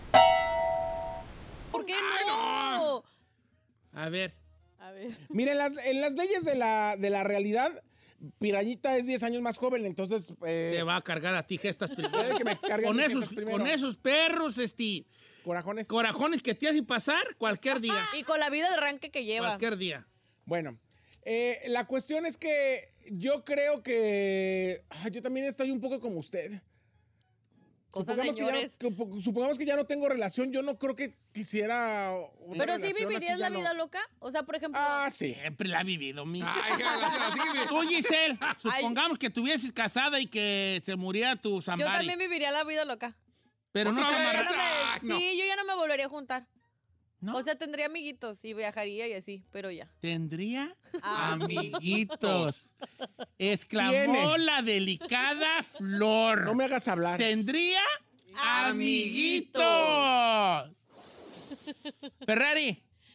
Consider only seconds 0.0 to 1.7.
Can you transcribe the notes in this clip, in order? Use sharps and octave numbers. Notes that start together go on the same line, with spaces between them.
E5 F#5 A#5